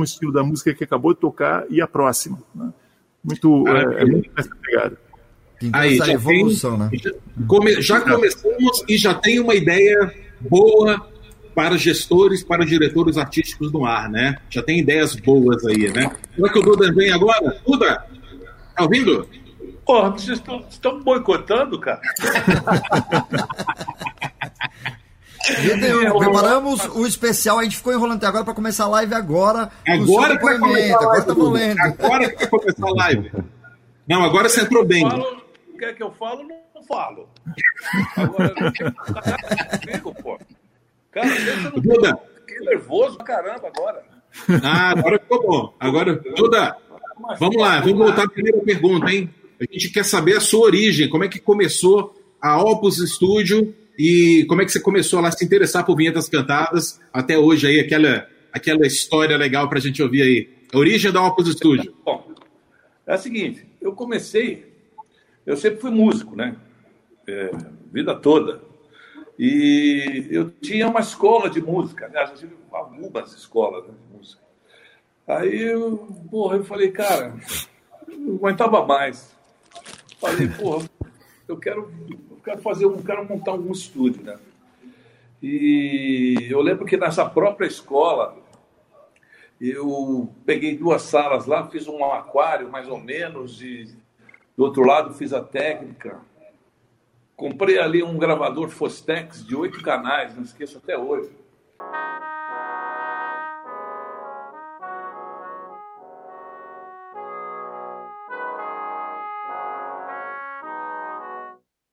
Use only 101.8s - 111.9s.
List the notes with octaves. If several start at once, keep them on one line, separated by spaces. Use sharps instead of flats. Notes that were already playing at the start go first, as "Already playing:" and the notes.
Already playing: C#2 C#3 F#3
D#4
D#4
C#2 B2 F#3
D#2 C#3 G#3 B3
C#4
D#4
C#2 B2 F#3 F#4
G#4
F#4
G#4
D#2 C#3 F#3
F#4
B1 B2 F#3 G#4
G#4
F#2 D#3 G#3 B4
G#4
G#1 F#2 C#3 F#3
C#4
B1 B2 G#3 D#4
F#4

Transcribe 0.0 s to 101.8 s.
o estilo da música que acabou de tocar e a próxima. Né? Muito, ah, é, é, muito essa pegada. Então, Aí, essa evolução, tem, né? Já, come, já começamos e já tem uma ideia boa para gestores, para diretores artísticos no ar, né? Já tem ideias boas aí, né? Como é que o Duda vem agora? Duda, tá ouvindo? Porra, vocês estão, estão boicotando, cara? Entendeu? Preparamos o especial, a gente ficou enrolando até agora para começar a live agora. Agora que vai começar a live. Agora tá valendo. Agora que vai começar a live. Não, agora você entrou bem. Falo, quer que eu falo? Não falo. Agora, comigo, pô. Cara, eu Duda. fiquei nervoso pra caramba agora. Ah, agora ficou bom. Agora, Duda, vamos lá, vamos voltar à primeira pergunta, hein? A gente quer saber a sua origem, como é que começou a Opus Studio e como é que você começou a lá se interessar por vinhetas cantadas até hoje aí, aquela, aquela história legal pra gente ouvir aí. A origem da Opus Studio. Bom, é o seguinte, eu comecei, eu sempre fui músico, né? É, vida toda. E eu tinha uma escola de música, aliás, eu tive algumas escolas né, de música. Aí, eu, porra, eu falei, cara, não aguentava mais. Falei, porra, eu quero, eu quero fazer um, quero montar um estúdio, né? E eu lembro que nessa própria escola, eu peguei duas salas lá, fiz um aquário mais ou menos, e do outro lado fiz a técnica. Comprei ali um gravador Fostex de oito canais, não esqueço até hoje.